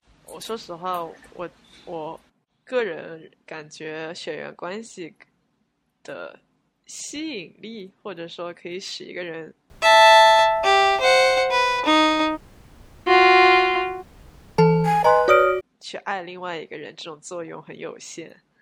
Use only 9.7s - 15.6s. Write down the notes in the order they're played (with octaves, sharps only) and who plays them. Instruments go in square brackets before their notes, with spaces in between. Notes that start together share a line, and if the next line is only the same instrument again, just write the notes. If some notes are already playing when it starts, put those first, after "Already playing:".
[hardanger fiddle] E5 A5
G4
C5 F#5
B4
D#4
[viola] F4 F#4
[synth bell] E3 A4 A5
[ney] G#5
[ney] B4 [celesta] D#5 G#5 C6 [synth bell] A#5
[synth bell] F#4 D5 D7 [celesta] C#5 D#6 F6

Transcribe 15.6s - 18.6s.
去爱另外一个人，这种作用很有限。